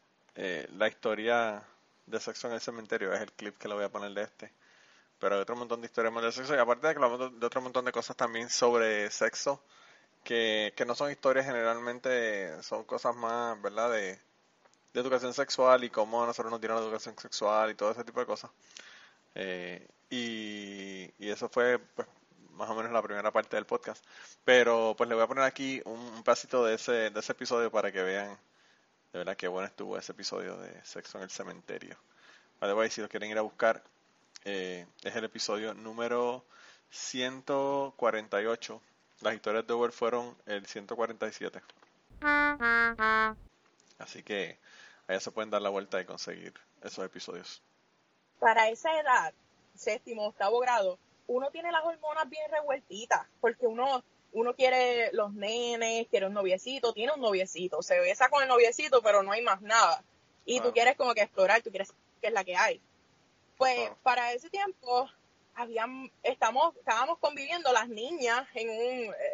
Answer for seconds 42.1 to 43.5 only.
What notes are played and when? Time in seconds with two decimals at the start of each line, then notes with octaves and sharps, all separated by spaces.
42.24 D4
42.61 A#3
43.00 A3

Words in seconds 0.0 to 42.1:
eh, la historia de sexo en el cementerio, es el clip que le voy a poner de este. Pero hay otro montón de historias más de sexo y aparte de que de otro montón de cosas también sobre sexo que, que no son historias generalmente, son cosas más, ¿verdad? De, de educación sexual y cómo nosotros nos dieron la educación sexual y todo ese tipo de cosas. Eh, y, y eso fue pues, más o menos la primera parte del podcast. Pero pues le voy a poner aquí un, un pedacito de ese, de ese episodio para que vean de verdad que bueno estuvo ese episodio de Sexo en el Cementerio. Además, si lo quieren ir a buscar, eh, es el episodio número 148. Las historias de Uber fueron el 147.